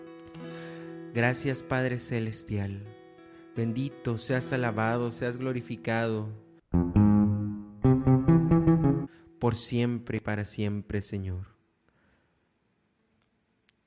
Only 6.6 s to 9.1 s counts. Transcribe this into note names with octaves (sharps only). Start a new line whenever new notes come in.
F2
G#2
C3
C3
E3
E3
E3
C#3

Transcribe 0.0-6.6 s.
Gracias Padre Celestial. Bendito seas alabado, seas glorificado